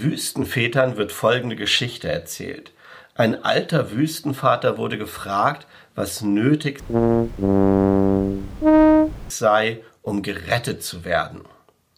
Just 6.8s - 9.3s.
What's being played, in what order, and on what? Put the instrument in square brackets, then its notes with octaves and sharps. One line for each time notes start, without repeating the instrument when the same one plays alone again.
[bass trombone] A#2
G2
D#4